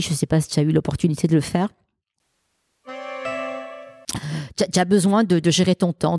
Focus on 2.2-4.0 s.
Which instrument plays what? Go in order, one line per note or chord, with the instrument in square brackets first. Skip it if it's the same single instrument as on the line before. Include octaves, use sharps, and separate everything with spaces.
[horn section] C4 [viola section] C#5 D5
[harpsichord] E5